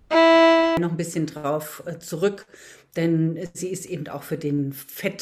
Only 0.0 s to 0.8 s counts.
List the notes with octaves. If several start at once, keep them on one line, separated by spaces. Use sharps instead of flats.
E4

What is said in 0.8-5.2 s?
noch ein bisschen drauf äh, zurück denn sie ist eben auch für den Fett,